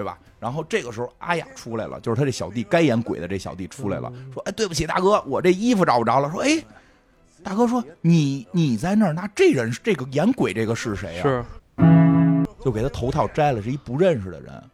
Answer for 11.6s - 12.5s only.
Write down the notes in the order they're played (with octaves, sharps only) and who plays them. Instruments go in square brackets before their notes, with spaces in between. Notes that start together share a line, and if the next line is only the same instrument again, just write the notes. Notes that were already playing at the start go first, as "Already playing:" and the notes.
[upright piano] C#3 [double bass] E3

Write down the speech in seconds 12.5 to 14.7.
就给他头套摘了，是一不认识的人。